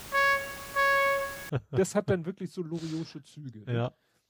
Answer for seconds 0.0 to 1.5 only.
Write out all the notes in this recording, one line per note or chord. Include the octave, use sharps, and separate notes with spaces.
C#5
C#5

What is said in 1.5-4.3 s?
das hat dann wirklich so loriosche Züge. Ja.